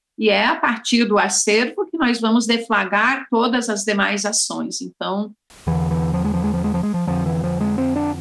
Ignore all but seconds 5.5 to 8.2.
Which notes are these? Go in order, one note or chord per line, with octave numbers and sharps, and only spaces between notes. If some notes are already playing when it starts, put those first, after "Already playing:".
E2 D3 E3
E3
F3
G#3
F3
G#3
F3
G#3
F3
G#3
F3
F2 D3 F3
E3
F3
G#3
C4
D4